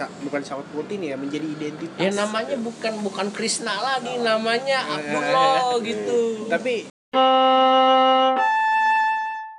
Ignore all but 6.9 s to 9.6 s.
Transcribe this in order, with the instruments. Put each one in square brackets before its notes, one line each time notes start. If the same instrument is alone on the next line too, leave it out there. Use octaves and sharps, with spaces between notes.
[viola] C4
A5